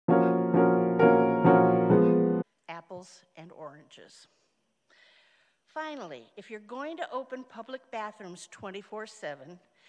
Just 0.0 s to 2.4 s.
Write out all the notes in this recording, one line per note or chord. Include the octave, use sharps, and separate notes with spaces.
F3 A#3 C#4 F#4 A#4
F3 A#3 C#4 F#4 A#4
F3 A#3 C#4 F#4 A#4
F3 A#3 C#4 F#4 A#4
F3 G#3 B3